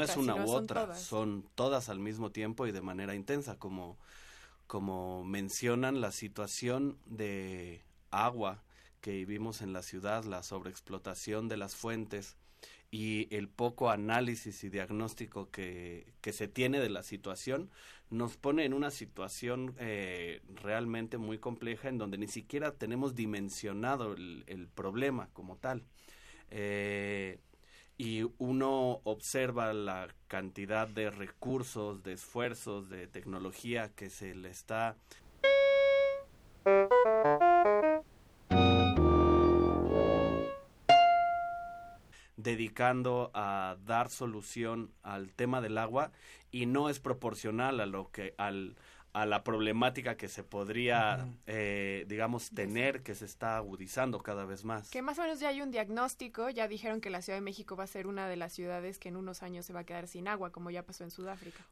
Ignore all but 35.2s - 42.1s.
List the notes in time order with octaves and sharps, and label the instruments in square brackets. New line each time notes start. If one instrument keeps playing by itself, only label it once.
[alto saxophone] C#5
[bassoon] G3
B4
A3
D3
F4
G#3
D#4
[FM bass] F#2 [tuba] A#2 [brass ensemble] G#3 A3 C4 [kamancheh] F#5 D#6
[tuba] F1 [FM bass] D#2 [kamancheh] D#4 D6 [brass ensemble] F4
[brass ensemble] A1 [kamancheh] C#5
[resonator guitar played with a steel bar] F5